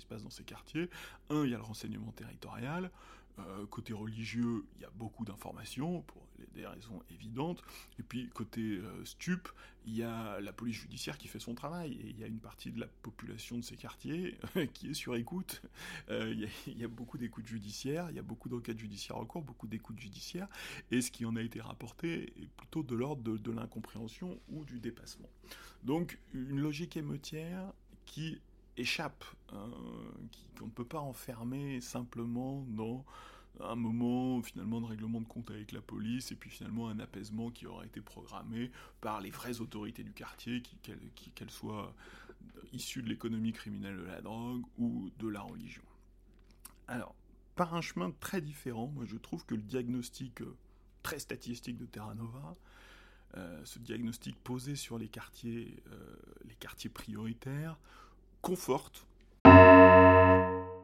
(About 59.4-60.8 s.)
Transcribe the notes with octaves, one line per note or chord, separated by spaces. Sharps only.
F#2